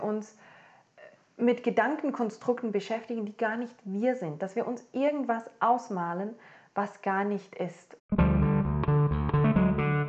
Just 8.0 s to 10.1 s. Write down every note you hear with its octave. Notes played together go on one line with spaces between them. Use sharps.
G#3
D2 F3 G3
D3
D2
D3
D2
D3
A3
D2 F#3 G#3
D3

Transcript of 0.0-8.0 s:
uns äh, mit Gedankenkonstrukten beschäftigen, die gar nicht wir sind, dass wir uns irgendwas ausmalen, was gar nicht ist.